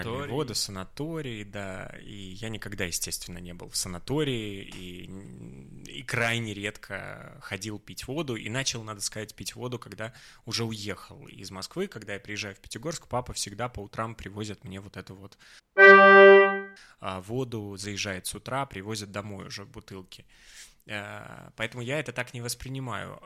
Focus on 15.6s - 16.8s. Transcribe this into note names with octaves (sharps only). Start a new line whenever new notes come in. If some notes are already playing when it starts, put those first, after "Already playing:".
G3 G4